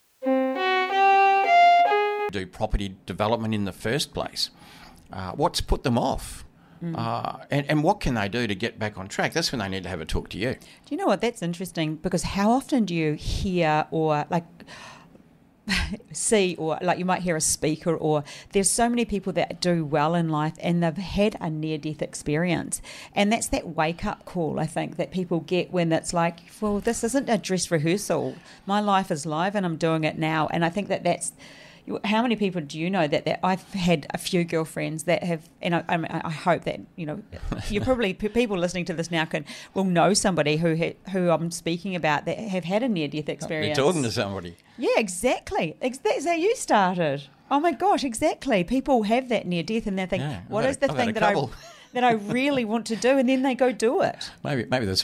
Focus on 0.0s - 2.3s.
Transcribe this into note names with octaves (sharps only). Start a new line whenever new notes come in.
C4
F#4
G4
F5
G#4